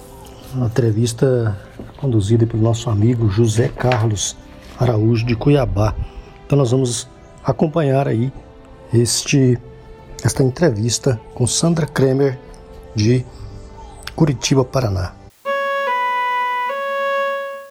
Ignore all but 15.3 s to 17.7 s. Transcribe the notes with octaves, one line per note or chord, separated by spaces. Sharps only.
C#5
B4
C#5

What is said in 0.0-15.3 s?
Uma entrevista conduzida pelo nosso amigo José Carlos Araújo de Cuiabá. Então nós vamos acompanhar aí este esta entrevista com Sandra Kremer de Curitiba, Paraná.